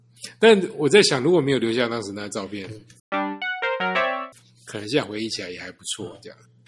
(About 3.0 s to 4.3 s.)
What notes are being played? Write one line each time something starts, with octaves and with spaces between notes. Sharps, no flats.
G3 D4
F#5
A#4 C5
F#3 A#4
C4 C#5 D5 E5